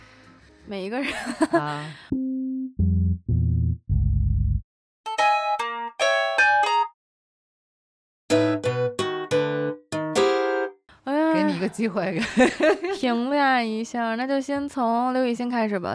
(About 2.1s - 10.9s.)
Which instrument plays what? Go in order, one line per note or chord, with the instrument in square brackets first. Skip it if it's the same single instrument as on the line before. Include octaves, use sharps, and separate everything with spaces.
[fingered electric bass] C4
F2 G3
E2 A#2
G1 C#2
[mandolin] A4
D#5 E5 G#5
A#3
C#5 E5 G5
D5 G#5 G6
G#4 A#5
[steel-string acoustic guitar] A2 D#4 B4 C#5 E5
B2 B4
D#3 F#4
D2 D3 B4
D#3
E4 G4 G#4 A#4 C5 F#5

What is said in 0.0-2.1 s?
每一个人，啊，